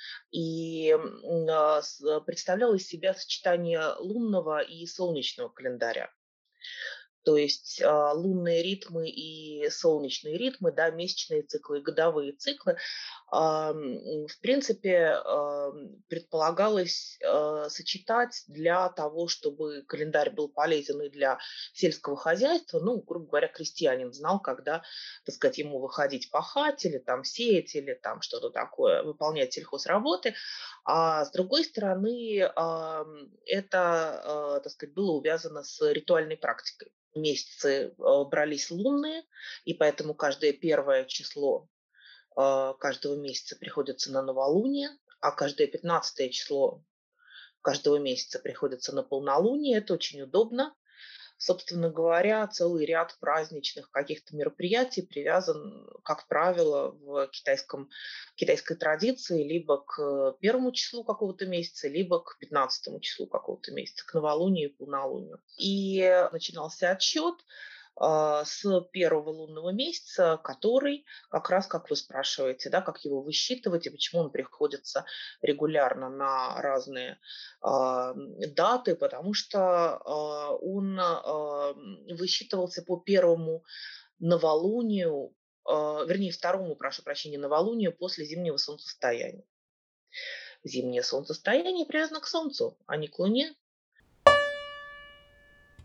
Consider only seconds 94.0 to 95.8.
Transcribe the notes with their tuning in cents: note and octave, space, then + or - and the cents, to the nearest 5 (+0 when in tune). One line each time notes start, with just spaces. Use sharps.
D5 -30